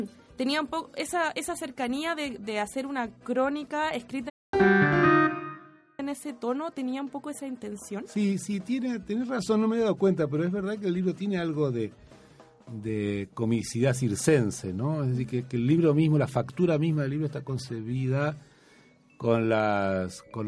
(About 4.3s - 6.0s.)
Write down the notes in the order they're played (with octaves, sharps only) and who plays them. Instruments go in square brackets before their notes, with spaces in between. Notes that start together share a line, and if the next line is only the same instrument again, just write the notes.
[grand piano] G4
[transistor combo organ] G3 [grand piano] F#4
[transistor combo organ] D3
[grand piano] F4
[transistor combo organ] D#4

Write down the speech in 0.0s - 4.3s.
tenía un poco esa, esa cercanía de, de hacer una crónica escrita